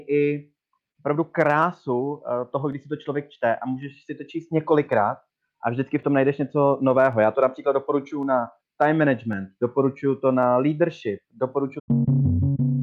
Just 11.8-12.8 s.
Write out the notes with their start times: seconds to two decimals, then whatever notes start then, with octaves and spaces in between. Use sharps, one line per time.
11.90 C#3 A#3
12.07 C#3 B3
12.25 F#2 B3
12.42 C#3 C#4
12.59 C#3 B3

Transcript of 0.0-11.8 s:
i opravdu krásu eh, toho, když si to člověk čte a můžeš si to číst několikrát a vždycky v tom najdeš něco nového. Já to například doporučuji na time management, doporučuji to na leadership, doporučuji